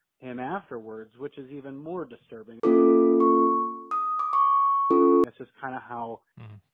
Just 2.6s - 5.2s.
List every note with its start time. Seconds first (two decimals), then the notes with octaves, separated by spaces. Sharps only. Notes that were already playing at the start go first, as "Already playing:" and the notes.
2.63 A#3 C#4 F4 A4 D6
3.20 C#6
3.91 D#6
4.19 D6
4.33 C#6
4.90 C#4 F4 A4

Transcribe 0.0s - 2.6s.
him afterwards, which is even more disturbing.